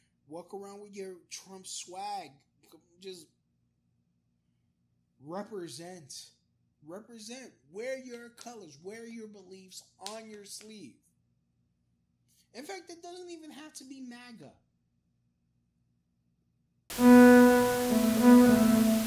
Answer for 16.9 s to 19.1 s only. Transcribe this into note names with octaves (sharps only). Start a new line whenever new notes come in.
B3
A3
B3
A3